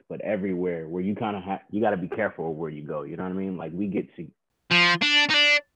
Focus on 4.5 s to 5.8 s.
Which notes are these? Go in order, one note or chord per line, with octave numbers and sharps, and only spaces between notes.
F3
D4
D#4
D4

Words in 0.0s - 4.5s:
but everywhere, where you kind of have you got to be careful where you go. You know what I mean? Like we get se-